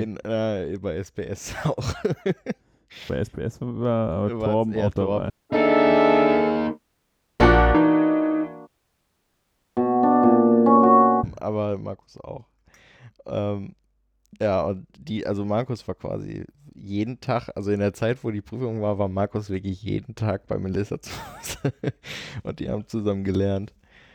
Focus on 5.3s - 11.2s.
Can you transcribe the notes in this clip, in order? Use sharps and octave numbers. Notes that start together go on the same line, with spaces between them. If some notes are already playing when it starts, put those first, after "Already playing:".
A#3 D4 D#4 G#4 A4 E5
A#1 A#2 F3 A#3 D4 F#4 F#5
E3 D#4
B2
D4
A#2
C#4
F#4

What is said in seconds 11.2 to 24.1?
Torben, aber Markus auch. Ähm, ja, und die, also Markus war quasi jeden Tag, also in der Zeit, wo die Prüfung war, war Markus wirklich jeden Tag bei Melissa zu Hause. und die haben zusammen gelernt.